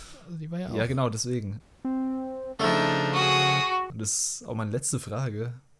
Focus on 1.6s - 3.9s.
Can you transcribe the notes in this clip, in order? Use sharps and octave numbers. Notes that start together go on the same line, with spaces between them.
C4
C#3 F3 A3 D4 D#4
F#4 G#4 D#6